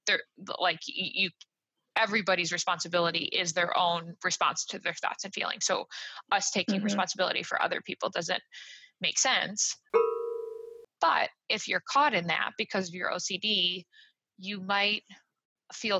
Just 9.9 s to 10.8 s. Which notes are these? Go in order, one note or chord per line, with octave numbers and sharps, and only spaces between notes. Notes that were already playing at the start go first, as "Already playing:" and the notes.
G4 A4 A#4 B5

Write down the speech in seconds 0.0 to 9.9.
they're like you everybody's responsibility is their own response to their thoughts and feelings so us taking mm-hmm. responsibility for other people doesn't make sense